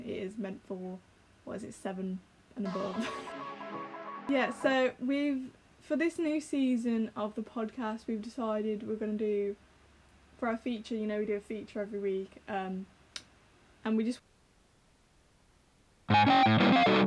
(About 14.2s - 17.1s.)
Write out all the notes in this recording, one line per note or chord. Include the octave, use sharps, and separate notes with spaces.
G#2 G#5
C#4 D4 G5
A2
G3 A#3 B3 C#4 E4
C4 F5
G3 D#4 F#4 A4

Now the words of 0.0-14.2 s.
it is meant for what is it, seven and above. yeah, so we've for this new season of the podcast we've decided we're gonna do for our feature, you know, we do a feature every week. Um and we just